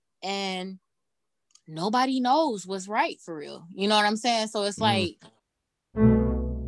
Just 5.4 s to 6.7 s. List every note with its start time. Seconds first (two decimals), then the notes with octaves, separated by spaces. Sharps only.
5.95 C2 B2 A3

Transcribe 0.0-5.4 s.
and nobody knows what's right for real. You know what I'm saying? So it's mm. like